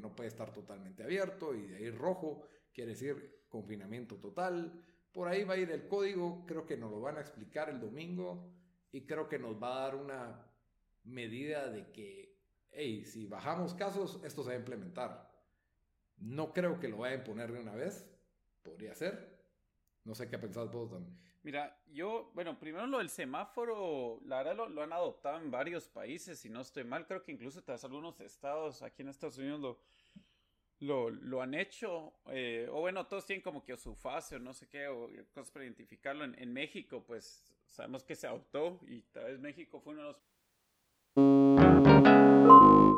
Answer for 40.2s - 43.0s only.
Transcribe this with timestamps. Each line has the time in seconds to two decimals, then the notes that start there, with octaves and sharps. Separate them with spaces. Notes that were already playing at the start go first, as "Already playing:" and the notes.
41.17 C#3
41.57 E2 D#3 F#3
41.85 D2 G3 A#4
42.05 G#3 B3 E5
42.45 A#4 C6
42.60 G#1